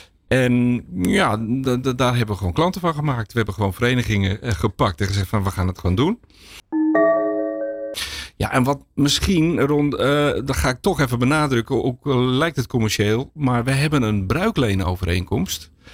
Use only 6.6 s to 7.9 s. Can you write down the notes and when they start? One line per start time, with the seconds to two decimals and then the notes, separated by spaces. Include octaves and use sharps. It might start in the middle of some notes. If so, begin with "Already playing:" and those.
6.72 D#4
6.95 G#4 E5
7.16 C#5
7.39 C#5
7.61 C#5